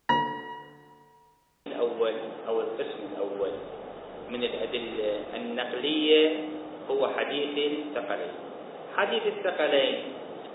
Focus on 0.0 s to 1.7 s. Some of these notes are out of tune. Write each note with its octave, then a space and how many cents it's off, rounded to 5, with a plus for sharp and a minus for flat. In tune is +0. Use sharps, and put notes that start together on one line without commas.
D3 +10 A#5 +45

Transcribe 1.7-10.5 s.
الأول أو القسم الأول من الأدلة النقلية هو حديث الثقلين. حديث الثقلين